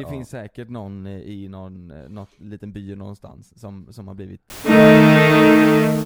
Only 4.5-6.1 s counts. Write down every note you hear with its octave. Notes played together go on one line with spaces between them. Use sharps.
D#3 A3 D#4